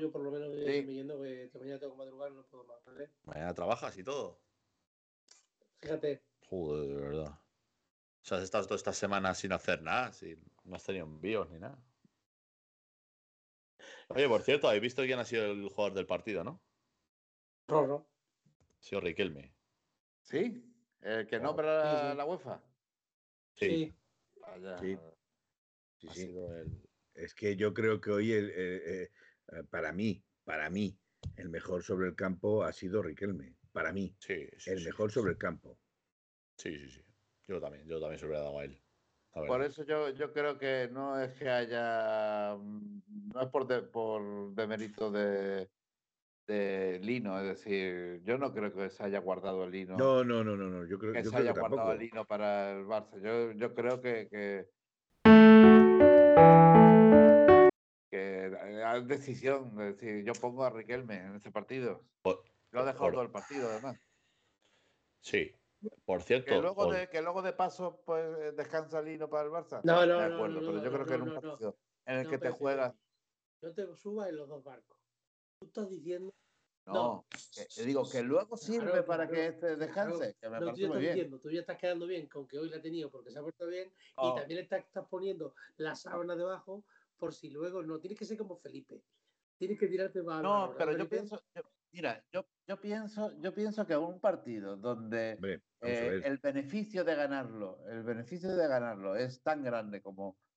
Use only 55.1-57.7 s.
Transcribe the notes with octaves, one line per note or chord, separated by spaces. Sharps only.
A3
F#4
D4
E3
A3
D4
F#4